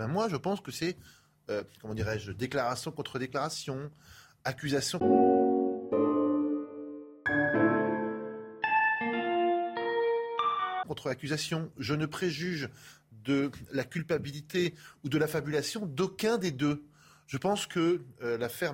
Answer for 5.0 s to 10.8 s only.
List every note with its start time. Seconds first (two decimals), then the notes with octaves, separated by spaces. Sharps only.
5.01 A#3 C#4 F#4
5.92 D4 A4 C5 D#5
7.26 D3 G#6
7.54 A3 E4 C5
8.64 A5
9.01 A#3
9.13 F4
9.77 A#4
10.39 D6
10.59 F#4